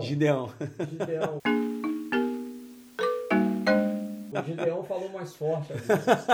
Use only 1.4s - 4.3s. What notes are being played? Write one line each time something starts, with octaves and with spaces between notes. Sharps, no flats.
A#3 D4 G#4
D#4
B3 G4 A#4
A4 B4 D6
G3 A#3 D#4 F#4 E5
G#3 D4 C5 D#5